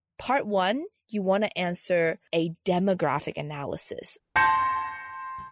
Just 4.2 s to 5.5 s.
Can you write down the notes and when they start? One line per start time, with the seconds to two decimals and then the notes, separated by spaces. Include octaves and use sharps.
4.36 A5 C6 G6 A#6 C#7 E7